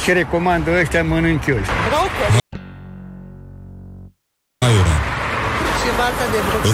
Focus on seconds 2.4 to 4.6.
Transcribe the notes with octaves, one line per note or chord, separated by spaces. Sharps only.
F#1 F#2 A2 F#3